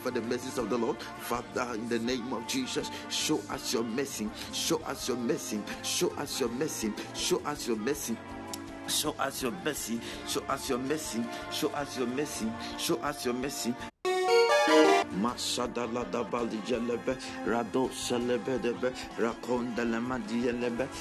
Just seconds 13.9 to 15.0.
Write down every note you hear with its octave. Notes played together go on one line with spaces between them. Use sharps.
F#4
A#4 C#7
D5 G#5
D#4 A#4 B5
F4 G4